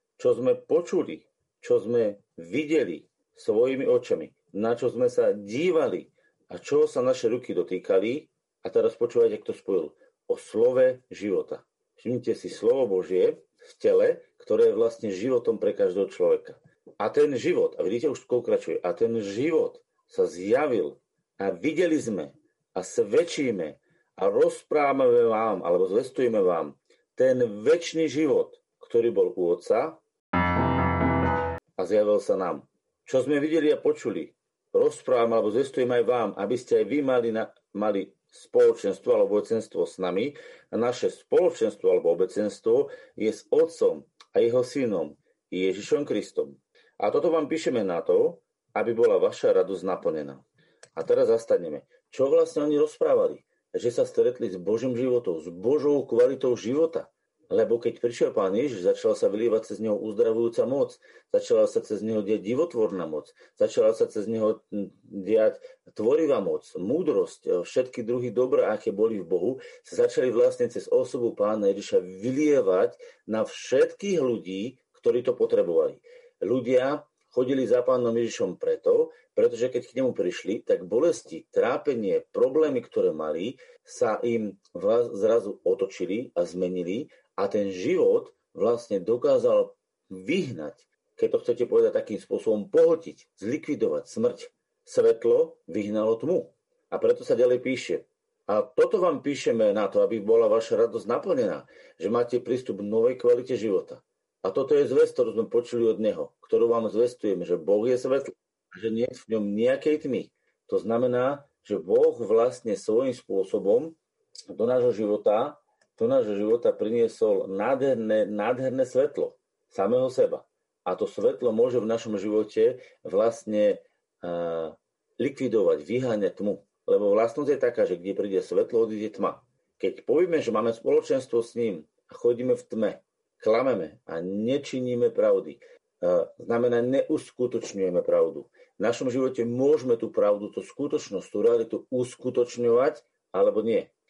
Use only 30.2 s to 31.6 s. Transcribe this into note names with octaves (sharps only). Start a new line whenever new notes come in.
F2
C3 E3
F2
C3 E3
E2 B4